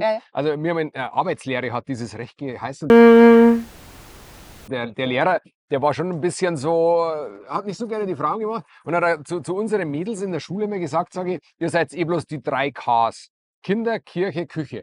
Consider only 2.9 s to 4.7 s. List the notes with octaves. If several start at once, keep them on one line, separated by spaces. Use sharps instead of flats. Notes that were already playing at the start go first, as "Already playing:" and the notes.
Already playing: A#3